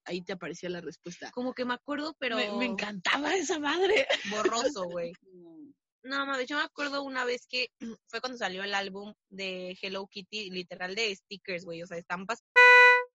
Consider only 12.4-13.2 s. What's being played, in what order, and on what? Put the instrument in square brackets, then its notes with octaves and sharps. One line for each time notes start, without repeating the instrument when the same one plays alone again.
[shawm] B4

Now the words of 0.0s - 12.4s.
ahí te aparecía la respuesta. Como que me acuerdo, pero Me, me encantaba esa madre. borroso, güey. No, mames, yo me acuerdo una vez que fue cuando salió el álbum de Hello Kitty, literal de stickers, güey, o sea, estampas